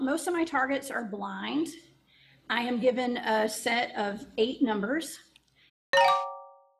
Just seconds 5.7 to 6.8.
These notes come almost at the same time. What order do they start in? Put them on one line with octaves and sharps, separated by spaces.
C#5 A#5 G5 F#5 D6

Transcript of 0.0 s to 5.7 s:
Most of my targets are blind. I am given a set of eight numbers,